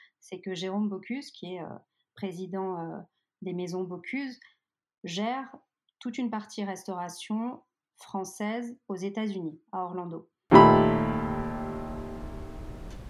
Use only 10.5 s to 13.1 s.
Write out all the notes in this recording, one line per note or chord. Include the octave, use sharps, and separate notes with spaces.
D#2 A#2 A3 G4 B5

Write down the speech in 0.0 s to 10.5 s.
c'est que Jérôme Bocuse, qui est euh, président euh, des maisons Bocuse, gère toute une partie restauration française aux États-Unis, à Orlando,